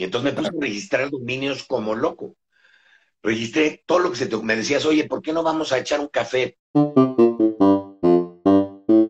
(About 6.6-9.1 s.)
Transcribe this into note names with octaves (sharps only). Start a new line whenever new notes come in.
D3
C3
A#2
A2
G2
F2
G2
A2